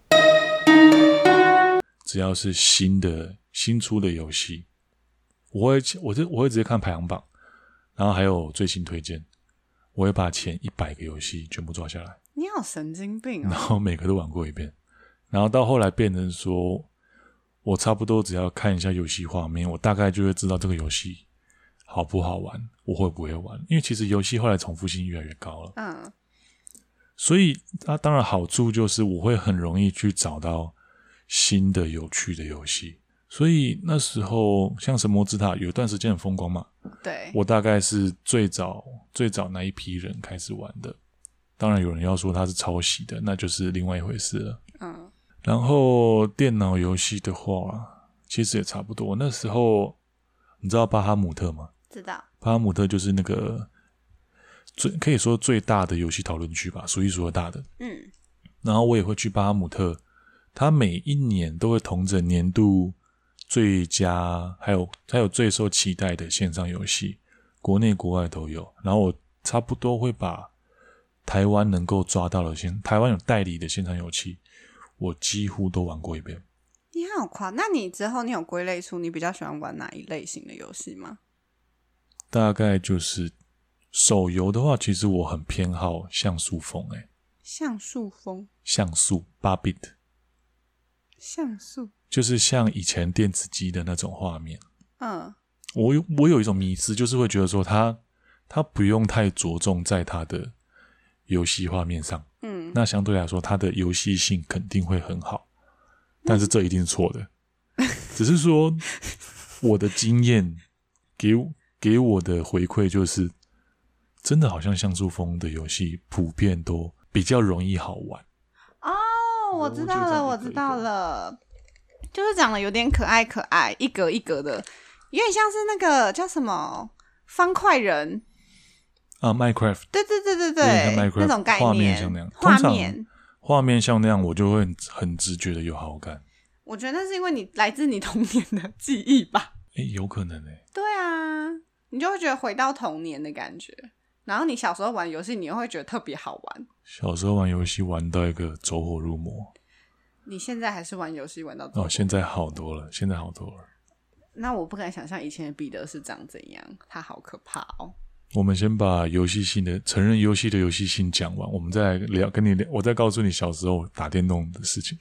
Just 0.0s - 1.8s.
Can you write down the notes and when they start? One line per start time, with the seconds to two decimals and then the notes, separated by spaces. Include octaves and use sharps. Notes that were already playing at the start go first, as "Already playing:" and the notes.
0.11 D#5
0.67 D#4
0.92 D5
1.25 F#4